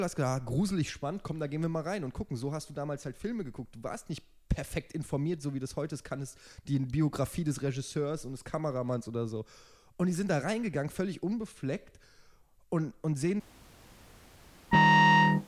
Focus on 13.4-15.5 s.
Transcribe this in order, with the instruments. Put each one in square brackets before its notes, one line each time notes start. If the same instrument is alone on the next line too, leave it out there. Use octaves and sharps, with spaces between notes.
[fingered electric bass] D#3 G3 [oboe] A#5